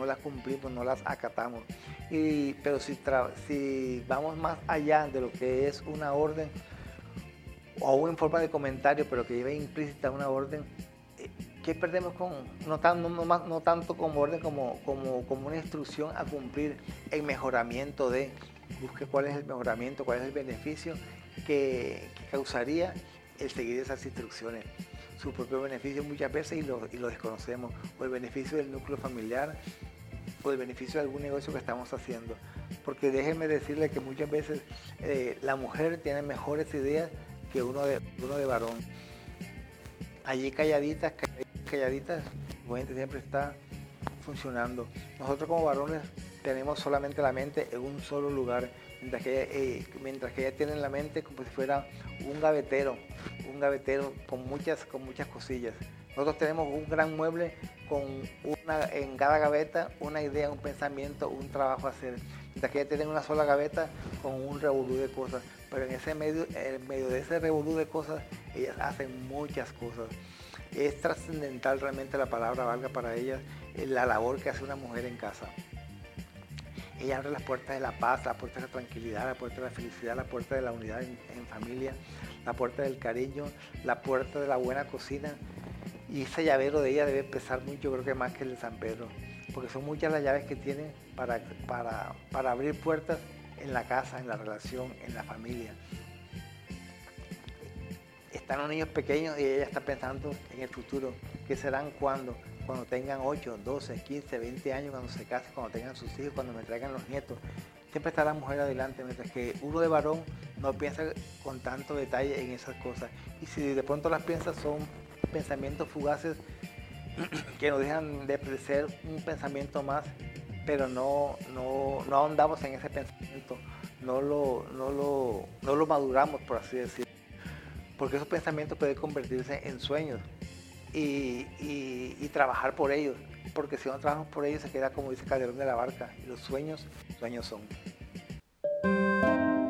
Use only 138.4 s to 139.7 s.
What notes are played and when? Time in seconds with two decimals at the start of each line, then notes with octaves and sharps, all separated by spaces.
138.64 D5
138.84 G3 C5
139.23 C4 D#4 E5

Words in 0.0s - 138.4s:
las cumplimos, no las acatamos. Y, pero si, si vamos más allá de lo que es una orden, o en forma de comentario, pero que lleve implícita una orden, eh, ¿qué perdemos con, no, tan, no, tanto como orden como, como, como una instrucción a cumplir el mejoramiento de busque cuál es el mejoramiento, cuál es el beneficio que, causaría el seguir esas instrucciones. Su propio beneficio muchas veces y lo, desconocemos, o el beneficio del núcleo familiar, o el beneficio de algún negocio que estamos haciendo. Porque déjenme decirle que muchas veces eh, la mujer tiene mejores ideas que uno de, uno de varón. Allí calladitas, calladitas, su mente siempre está funcionando. Nosotros como varones tenemos solamente la mente en un solo lugar, mientras que, eh, mientras que ella tiene la mente como si fuera un gavetero, un gavetero con muchas, con muchas cosillas. Nosotros tenemos un gran mueble con una, en cada gaveta una idea, un pensamiento, un trabajo a hacer. Mientras que ella tiene una sola gaveta con un revolú de cosas. Pero en ese medio, en medio de ese revolú de cosas, ellas hacen muchas cosas. Es trascendental realmente la palabra valga para ellas la labor que hace una mujer en casa. Ella abre las puertas de la paz, la puerta de la tranquilidad, la puerta de la felicidad, la puerta de la unidad en, familia, la puerta del cariño, la puerta de la buena cocina. Y ese llavero de ella debe pesar mucho, creo que más que el de San Pedro, porque son muchas las llaves que tiene para, para, para abrir puertas en la casa, en la relación, en la familia. Están los niños pequeños y ella está pensando en el futuro, qué serán cuando, cuando tengan 8, 12, 15, 20 años, cuando se casen, cuando tengan sus hijos, cuando me traigan los nietos. Siempre está la mujer adelante, mientras que uno de varón no piensa con tanto detalle en esas cosas. Y si de pronto las piensa, son pensamientos fugaces que nos dejan de ser un pensamiento más, pero no, no, no ahondamos en ese pensamiento, no lo, no, lo, no lo maduramos, por así decirlo. Porque esos pensamientos pueden convertirse en sueños y, trabajar por ellos, porque si no trabajamos por ellos se queda como dice Calderón de la Barca, los sueños, sueños son.